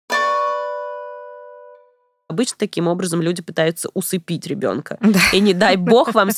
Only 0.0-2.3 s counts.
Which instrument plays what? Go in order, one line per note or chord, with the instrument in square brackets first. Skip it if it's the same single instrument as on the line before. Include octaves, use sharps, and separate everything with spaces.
[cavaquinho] B4 D5 C#6